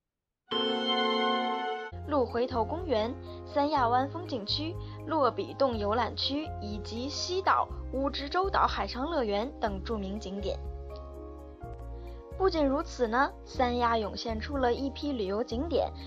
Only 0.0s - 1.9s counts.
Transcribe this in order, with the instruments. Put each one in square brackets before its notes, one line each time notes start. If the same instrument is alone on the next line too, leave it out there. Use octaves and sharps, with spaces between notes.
[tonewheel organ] A#3 C4 F#4 [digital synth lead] A4 [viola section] F#5 [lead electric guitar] C6